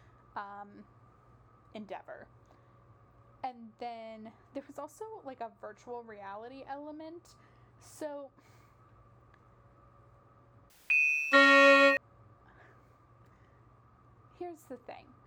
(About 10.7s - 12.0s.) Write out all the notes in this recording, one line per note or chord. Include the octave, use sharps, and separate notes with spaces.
D#7 E7
C#4 C#5 A#6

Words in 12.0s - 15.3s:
here's the thing,